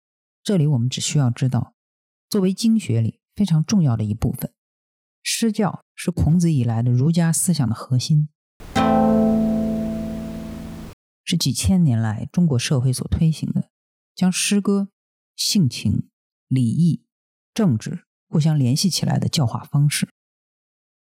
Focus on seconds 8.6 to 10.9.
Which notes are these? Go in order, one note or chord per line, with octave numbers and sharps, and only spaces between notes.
E2 A3 C4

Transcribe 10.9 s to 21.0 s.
是几千年来中国社会所推行的，将诗歌、性情、礼义、政治互相联系起来的教化方式。